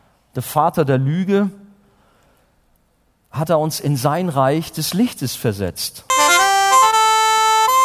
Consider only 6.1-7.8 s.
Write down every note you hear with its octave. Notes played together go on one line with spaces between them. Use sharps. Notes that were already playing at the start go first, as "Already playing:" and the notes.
Already playing: C5
D4
F4
G4
C5
A4
A4
C5